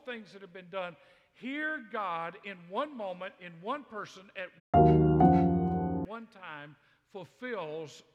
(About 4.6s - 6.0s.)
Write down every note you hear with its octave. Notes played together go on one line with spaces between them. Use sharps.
D#2 D#3 F#3 F5
F#2 F3 F#5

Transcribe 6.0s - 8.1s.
one time, fulfills